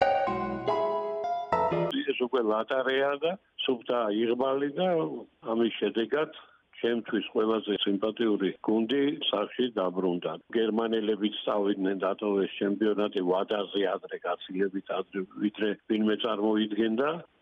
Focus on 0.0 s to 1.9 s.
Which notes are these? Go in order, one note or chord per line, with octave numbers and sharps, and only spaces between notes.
C#5 D#5 F#5 G5
B1 G#3 E4 F#4 F#5 C6
G#4 E5 G#5 A#5 B5
F5
F2 A4 B4 E5 A#5
E3 F4 G#4 D5 D#5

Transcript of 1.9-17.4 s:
ეს უკვე ლატარეა და სუფთა იღბალი და ამის შედეგად ჩემთვის ყველაზე სიმპათიური გუნდი სახში დაბრუნდა. გერმანელებიც წავიდნენ დატოვეს ჩემპიონატი ვადაზე ადრე გაცილებით ადრე ვიდრე ვინმე წარმოიდგენდა.